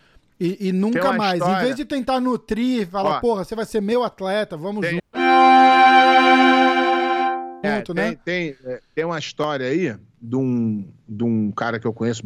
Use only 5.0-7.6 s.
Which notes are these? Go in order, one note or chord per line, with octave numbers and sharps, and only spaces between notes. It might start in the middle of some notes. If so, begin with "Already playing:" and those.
C4 F4 G5